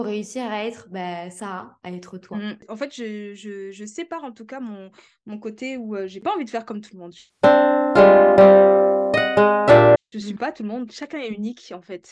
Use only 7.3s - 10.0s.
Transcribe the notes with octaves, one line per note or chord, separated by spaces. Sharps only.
C4 D4
G3 G#3 F4
G3 C4
D#5 F#5
G#3
A#2 D4 G4 E5